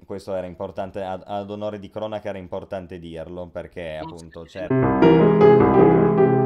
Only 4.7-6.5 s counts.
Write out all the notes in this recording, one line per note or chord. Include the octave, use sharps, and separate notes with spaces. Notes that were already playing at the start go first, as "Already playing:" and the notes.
Already playing: C3
C2
E3 A#4
G#3
C3 G#4
C2
G4
E3 G#4
G#3
C3 G4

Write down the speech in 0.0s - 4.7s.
Questo era importante, ad, ad onore di cronaca era importante dirlo, perché Non- appunto c'è